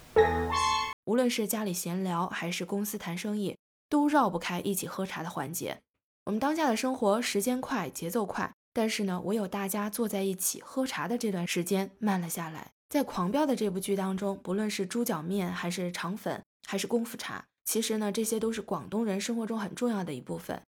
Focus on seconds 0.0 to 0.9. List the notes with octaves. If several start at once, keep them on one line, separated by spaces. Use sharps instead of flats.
E2 A4 G#5 A#6
A5 C6 C#6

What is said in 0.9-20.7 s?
无论是家里闲聊，还是公司谈生意，都绕不开一起喝茶的环节。我们当下的生活时间快，节奏快，但是呢，唯有大家坐在一起喝茶的这段时间慢了下来。在《狂飙》的这部剧当中，不论是猪脚面，还是肠粉，还是功夫茶，其实呢，这些都是广东人生活中很重要的一部分。